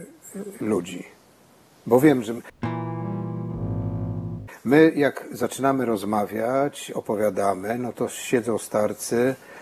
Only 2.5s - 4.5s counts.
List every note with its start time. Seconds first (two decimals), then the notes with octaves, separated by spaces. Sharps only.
2.63 A#2 E3
3.00 G3
3.50 G#1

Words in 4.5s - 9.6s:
my jak zaczynamy rozmawiać, opowiadamy, no to siedzą starcy